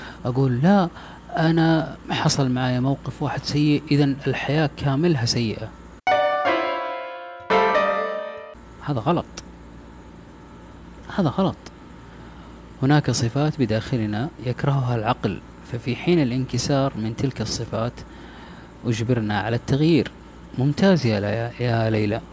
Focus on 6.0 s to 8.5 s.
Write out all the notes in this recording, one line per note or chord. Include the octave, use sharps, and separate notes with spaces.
D5 F#5
E4 F4 C5 C#5 F5
G3 A3 A4 C5 F5
D5 D#5